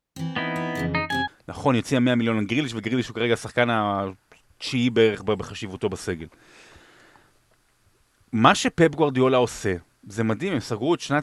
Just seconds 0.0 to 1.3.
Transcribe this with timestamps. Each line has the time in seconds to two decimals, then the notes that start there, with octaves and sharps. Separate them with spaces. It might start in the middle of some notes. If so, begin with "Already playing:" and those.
0.16 E3 C4
0.36 B3 D#4 E4
0.56 C4
0.75 F2 C#3 E3
0.95 D#4
1.10 F#2 C3 C4 G#5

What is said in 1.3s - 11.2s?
נכון, יוציא 100 מיליון על גריליש, וגריליש הוא כרגע השחקן התשיעי בערך בחשיבותו בסגל. מה שפפ גוורדיולה עושה, זה מדהים, הם סגרו את שנת